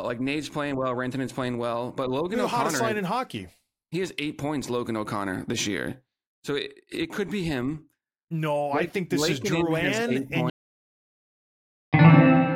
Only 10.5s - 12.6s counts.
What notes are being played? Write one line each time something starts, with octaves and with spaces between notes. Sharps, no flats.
D#3
D4
E3
C4